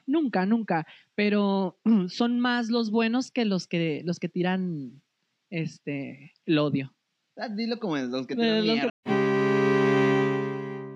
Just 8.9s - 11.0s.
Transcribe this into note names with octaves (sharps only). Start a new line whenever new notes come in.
C#3 G#3 G4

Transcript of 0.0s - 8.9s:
Nunca, nunca. Pero son más los buenos que los que, los que tiran este, el odio. Ah, dilo como es, los que tiran los que mierda.